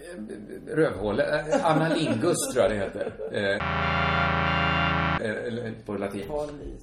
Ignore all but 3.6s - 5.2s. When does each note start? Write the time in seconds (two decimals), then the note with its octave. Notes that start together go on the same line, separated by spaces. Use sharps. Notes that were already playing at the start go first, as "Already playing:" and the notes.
Already playing: E2 C#3 G3
3.80 F5
4.45 F5